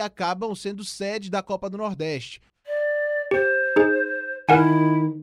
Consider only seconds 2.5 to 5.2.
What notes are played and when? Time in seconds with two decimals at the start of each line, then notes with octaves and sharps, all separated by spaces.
2.66 D5
3.31 G4 C5
3.76 D#4 G#4
4.49 D#3 E4 A#4 F#5 G#5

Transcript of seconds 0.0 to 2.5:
acabam sendo sede da Copa do Nordeste.